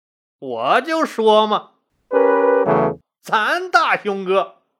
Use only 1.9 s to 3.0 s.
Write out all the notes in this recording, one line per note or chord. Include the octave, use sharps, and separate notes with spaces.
C#4 G4 A#4 B4
E2 C#3 E3 F#3 A3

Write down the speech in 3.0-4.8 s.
咱大兄哥，